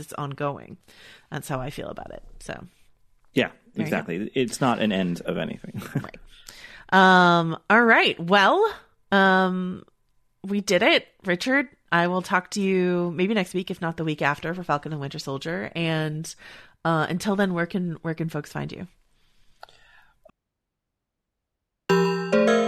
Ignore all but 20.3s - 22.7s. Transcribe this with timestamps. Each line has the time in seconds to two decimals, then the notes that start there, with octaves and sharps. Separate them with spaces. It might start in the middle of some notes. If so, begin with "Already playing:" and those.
21.89 F3 G4 B5 E6 G6 F7
22.05 B5
22.32 A3 G#4 C5 D5
22.47 A#4 E5 F5 E6 F6 G#6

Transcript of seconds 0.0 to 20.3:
it's ongoing. That's how I feel about it. So, yeah, exactly. It's not an end of anything. right. Um, all right. Well, um, we did it, Richard. I will talk to you maybe next week, if not the week after, for Falcon and Winter Soldier. And uh, until then, where can where can folks find you?